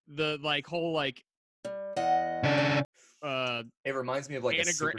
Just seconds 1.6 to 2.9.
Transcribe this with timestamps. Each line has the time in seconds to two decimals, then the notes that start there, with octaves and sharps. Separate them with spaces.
1.65 G3
1.96 E2 D#5 F#5
2.43 C#3 D4
2.58 D5